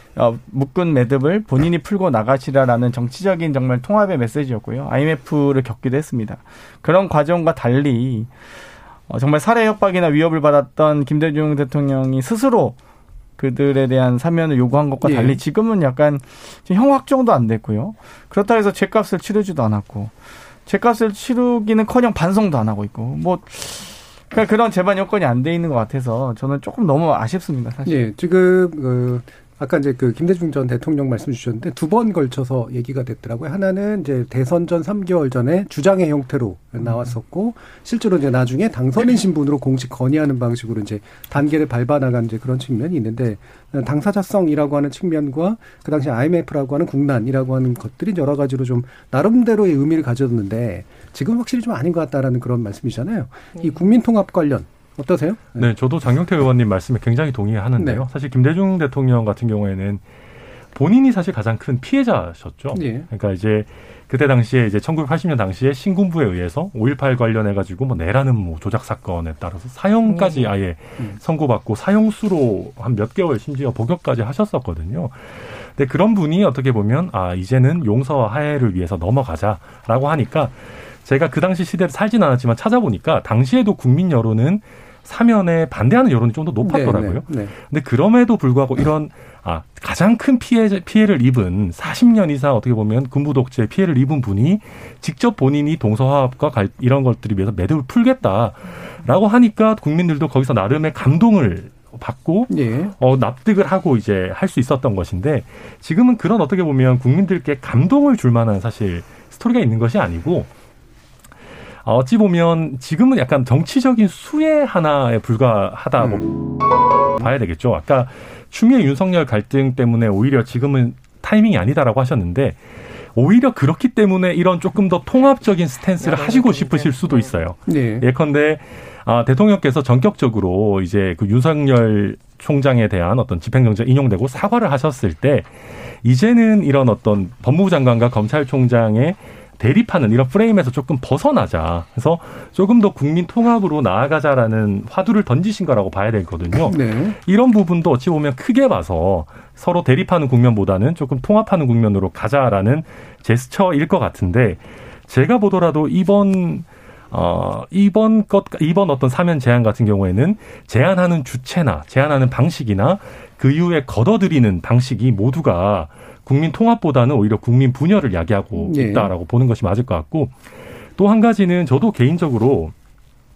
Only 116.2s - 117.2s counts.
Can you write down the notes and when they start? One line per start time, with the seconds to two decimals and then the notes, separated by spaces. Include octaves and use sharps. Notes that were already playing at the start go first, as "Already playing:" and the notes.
Already playing: E2 C#3 G#3 E4
116.60 C#6
116.71 B4 B5
116.90 C#5 C#6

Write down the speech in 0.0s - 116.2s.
어, 묶은 매듭을 본인이 풀고 나가시라라는 정치적인 정말 통합의 메시지였고요. IMF를 겪기도 했습니다. 그런 과정과 달리 어, 정말 살해 협박이나 위협을 받았던 김대중 대통령이 스스로 그들에 대한 사면을 요구한 것과 예. 달리 지금은 약간 형 확정도 안 됐고요. 그렇다 해서 죄값을 치르지도 않았고 죄값을 치르기는커녕 반성도 안 하고 있고 뭐 그러니까 그런 재반 여건이 안 돼 있는 것 같아서 저는 조금 너무 아쉽습니다 사실. 예, 지금 그 아까 이제 그 김대중 전 대통령 말씀 주셨는데 두 번 걸쳐서 얘기가 됐더라고요. 하나는 이제 대선 전 3개월 전에 주장의 형태로 나왔었고 실제로 이제 나중에 당선인 신분으로 공식 건의하는 방식으로 이제 단계를 밟아 나간 이제 그런 측면이 있는데 당사자성이라고 하는 측면과 그 당시 IMF라고 하는 국난이라고 하는 것들이 여러 가지로 좀 나름대로의 의미를 가졌는데 지금 확실히 좀 아닌 것 같다라는 그런 말씀이잖아요. 이 국민 통합 관련 어떠세요? 네, 네 저도 장경태 의원님 말씀에 굉장히 동의하는데요. 네. 사실 김대중 대통령 같은 경우에는 본인이 사실 가장 큰 피해자셨죠. 네. 그러니까 이제 그때 당시에 이제 1980년 당시에 신군부에 의해서 5.18 관련해 가지고 뭐 내라는 뭐 조작 사건에 따라서 사형까지 음. 아예 음. 선고받고 사형수로 한 몇 개월 심지어 복역까지 하셨었거든요. 근데 그런 분이 어떻게 보면 아 이제는 용서와 화해를 위해서 넘어가자라고 하니까 제가 그 당시 시대를 살진 않았지만 찾아보니까 당시에도 국민 여론은 사면에 반대하는 여론이 좀 더 높았더라고요. 네, 네, 네. 근데 그럼에도 불구하고 이런 아 가장 큰 피해 피해를 입은 40년 이상 어떻게 보면 군부 독재 피해를 입은 분이 직접 본인이 동서화합과 이런 것들이 위해서 매듭을 풀겠다라고 하니까 국민들도 거기서 나름의 감동을 받고 예. 어 납득을 하고 이제 할 수 있었던 것인데 지금은 그런 어떻게 보면 국민들께 감동을 줄 만한 사실 스토리가 있는 것이 아니고 어찌 보면 지금은 약간 정치적인 수혜 하나에 불과하다고 음.